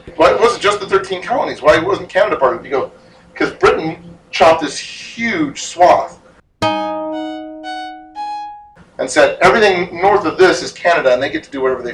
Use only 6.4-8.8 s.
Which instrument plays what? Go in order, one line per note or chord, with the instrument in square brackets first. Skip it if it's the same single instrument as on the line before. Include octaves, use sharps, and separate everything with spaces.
[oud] D#4 [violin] G#5
[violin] F#5
F#5
G#5